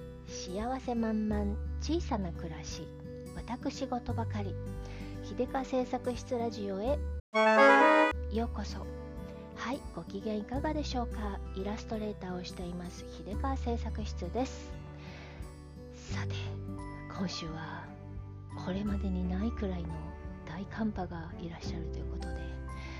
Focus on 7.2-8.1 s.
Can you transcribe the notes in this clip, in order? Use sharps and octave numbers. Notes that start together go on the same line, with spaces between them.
A3 C#6
A5
C#4 G#4 C#5
B4
D#4 B4